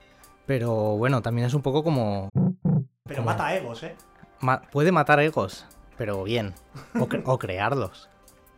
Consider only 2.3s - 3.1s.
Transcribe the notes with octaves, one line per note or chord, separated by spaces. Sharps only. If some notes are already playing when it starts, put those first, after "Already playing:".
C3 D#3 F#3
C3 D#3 F#3